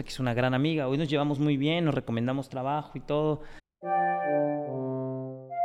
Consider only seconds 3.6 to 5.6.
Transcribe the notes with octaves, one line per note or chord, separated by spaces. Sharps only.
F3 D5 G5
D3
C3
F5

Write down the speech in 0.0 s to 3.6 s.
que es una gran amiga. Hoy nos llevamos muy bien, nos recomendamos trabajo y todo,